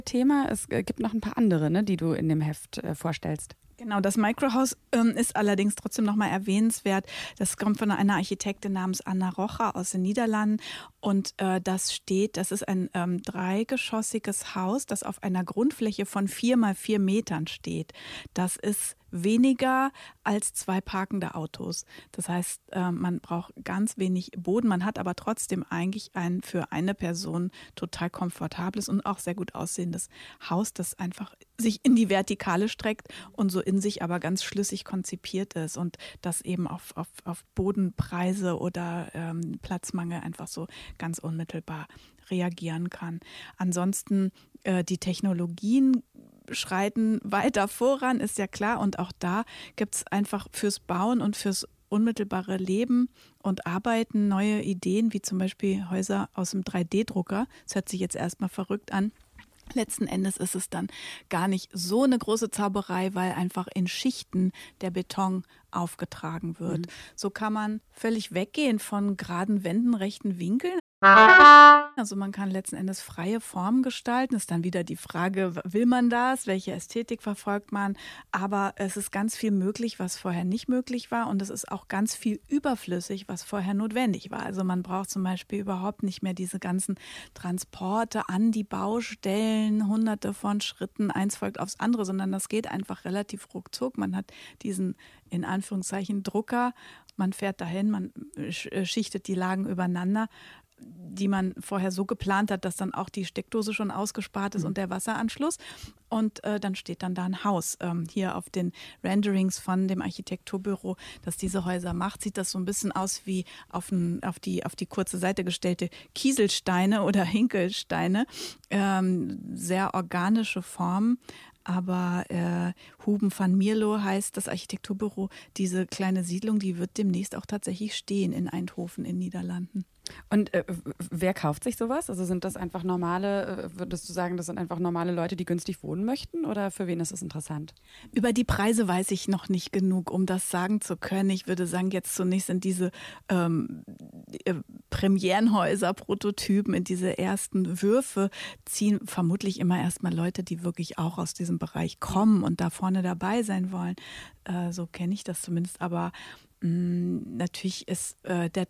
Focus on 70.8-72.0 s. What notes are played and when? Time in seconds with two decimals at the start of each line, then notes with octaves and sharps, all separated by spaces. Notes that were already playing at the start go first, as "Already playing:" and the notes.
71.03 G3
71.15 A3
71.27 F#4
71.39 D4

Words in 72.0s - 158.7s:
Also man kann letzten Endes freie Formen gestalten. Ist dann wieder die Frage, will man das? Welche Ästhetik verfolgt man? Aber es ist ganz viel möglich, was vorher nicht möglich war. Und es ist auch ganz viel überflüssig, was vorher notwendig war. Also man braucht zum Beispiel überhaupt nicht mehr diese ganzen Transporte an die Baustellen, hunderte von Schritten, eins folgt aufs andere, sondern das geht einfach relativ ruckzuck. Man hat diesen in Anführungszeichen Drucker. Man fährt dahin, man äh, schichtet die Lagen übereinander die man vorher so geplant hat, dass dann auch die Steckdose schon ausgespart ist mhm. und der Wasseranschluss. Und äh, dann steht dann da ein Haus. Ähm, hier auf den Renderings von dem Architekturbüro, das diese Häuser macht, sieht das so ein bisschen aus wie auf, ein, auf, die, auf die kurze Seite gestellte Kieselsteine oder Hinkelsteine. Ähm, sehr organische Formen, aber äh, Huben van Mierlo heißt das Architekturbüro. Diese kleine Siedlung, die wird demnächst auch tatsächlich stehen in Eindhoven in Niederlanden. Und äh, wer kauft sich sowas? Also sind das einfach normale, äh, würdest du sagen, das sind einfach normale Leute, die günstig wohnen möchten oder für wen ist es interessant? Über die Preise weiß ich noch nicht genug, um das sagen zu können. Ich würde sagen, jetzt zunächst sind diese ähm, äh, Premierenhäuser, Prototypen, in diese ersten Würfe ziehen vermutlich immer erstmal Leute, die wirklich auch aus diesem Bereich kommen und da vorne dabei sein wollen. Äh, so kenne ich das zumindest. Aber natürlich ist äh, der